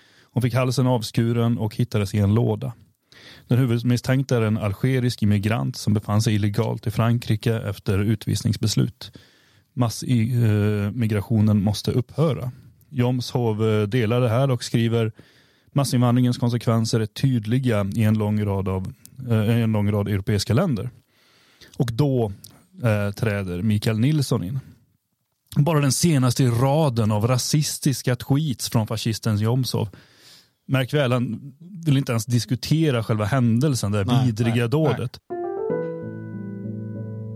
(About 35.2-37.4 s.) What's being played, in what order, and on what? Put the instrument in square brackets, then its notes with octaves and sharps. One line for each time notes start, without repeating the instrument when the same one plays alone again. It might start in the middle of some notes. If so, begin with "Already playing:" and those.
[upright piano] F4
G4
A4
E3 B4
A2
G3
A2
A2